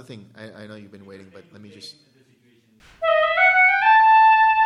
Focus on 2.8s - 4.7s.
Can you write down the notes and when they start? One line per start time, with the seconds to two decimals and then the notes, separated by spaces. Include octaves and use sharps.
3.02 E5
3.08 D#5
3.23 E5
3.37 F#5
3.52 F#5
3.68 G5
3.82 A5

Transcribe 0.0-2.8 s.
thing I, I know you've been waiting, but let me just The situation,